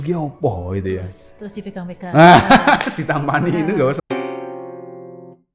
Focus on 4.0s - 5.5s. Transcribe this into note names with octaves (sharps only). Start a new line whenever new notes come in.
C3 F3 C4 C#4 F#4 G4